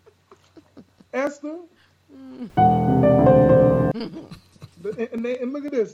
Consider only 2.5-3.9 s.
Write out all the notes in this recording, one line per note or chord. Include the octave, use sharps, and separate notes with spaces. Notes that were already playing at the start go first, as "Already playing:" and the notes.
E1 F#5
C3
D5
D2
C5
E1 C5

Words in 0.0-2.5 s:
Esther.